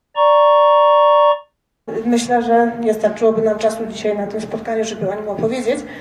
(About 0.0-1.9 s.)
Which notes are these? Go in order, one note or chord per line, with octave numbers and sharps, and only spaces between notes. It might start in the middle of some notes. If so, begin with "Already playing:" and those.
D5 A#5 C#6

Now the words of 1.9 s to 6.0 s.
myślę, że nie starczyłoby nam czasu dzisiaj na tym spotkaniu, żeby o nim opowiedzieć,